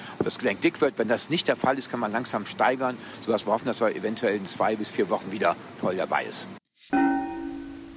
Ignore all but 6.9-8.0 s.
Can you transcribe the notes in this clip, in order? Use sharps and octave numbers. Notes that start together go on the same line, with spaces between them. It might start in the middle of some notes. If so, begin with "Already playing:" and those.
C#4 E4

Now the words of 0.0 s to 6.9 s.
ob das Gelenk dick wird. Wenn das nicht der Fall ist, kann man langsam steigern, sodass wir hoffen, dass er eventuell in zwei bis vier Wochen wieder voll dabei ist.